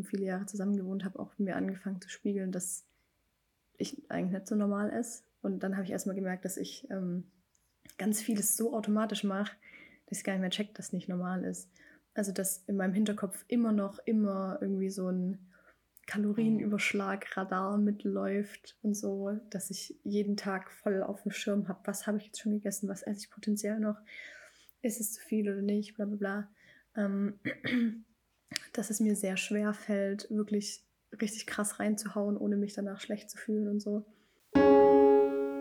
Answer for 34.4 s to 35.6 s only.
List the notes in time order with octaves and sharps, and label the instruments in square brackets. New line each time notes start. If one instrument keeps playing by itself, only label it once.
[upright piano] C#4 [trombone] G#4